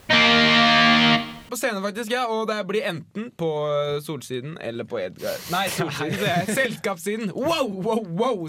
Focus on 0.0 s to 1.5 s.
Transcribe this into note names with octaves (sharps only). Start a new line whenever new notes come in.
A#3 D#4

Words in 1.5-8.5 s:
på scene, faktisk, ja. Og det blir enten på eh, Solsiden eller på Edgar. Nei, Solsiden, Selskapssiden. Wow, wow, wow,